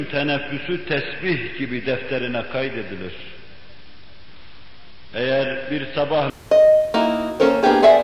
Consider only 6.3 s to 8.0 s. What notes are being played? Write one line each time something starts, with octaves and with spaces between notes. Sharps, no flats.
D#5
A#3 D#4 E4 F#4
A#3 C#4 A4 A#4 C5
A#3 B3 D4 G4 G#4
B3 G#4 D5 E5 F#5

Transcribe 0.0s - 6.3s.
teneffüsü tesbih gibi defterine kaydedilir. Eğer bir sabah